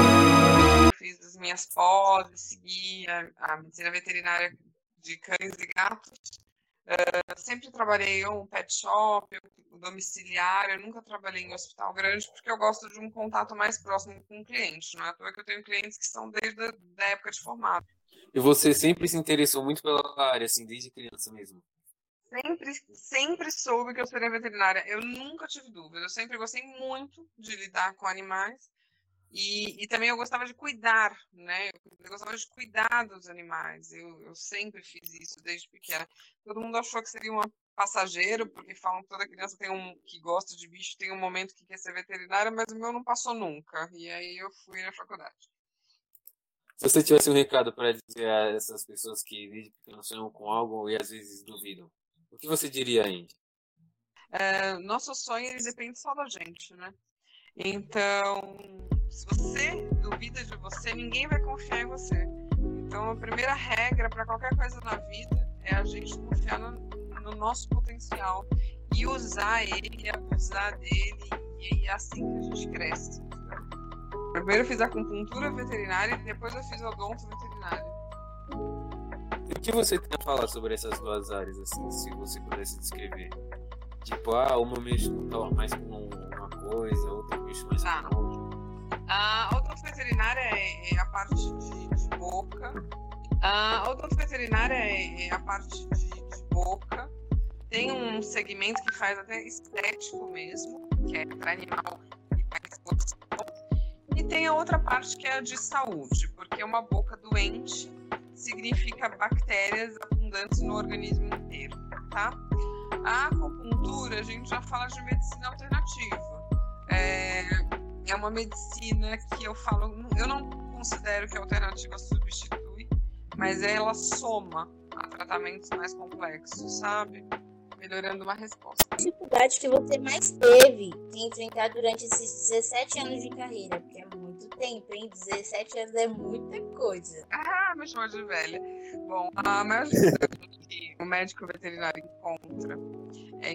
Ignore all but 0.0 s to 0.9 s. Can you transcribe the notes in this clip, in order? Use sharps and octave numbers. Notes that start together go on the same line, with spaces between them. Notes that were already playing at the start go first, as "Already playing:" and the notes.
Already playing: G2 E3 A#3 C#4 E4 D#6
D#2 D#3 A#3 E4